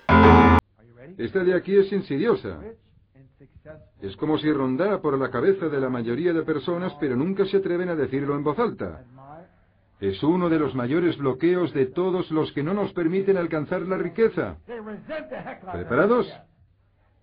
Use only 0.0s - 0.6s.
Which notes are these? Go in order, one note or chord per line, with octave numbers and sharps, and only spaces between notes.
F1
E2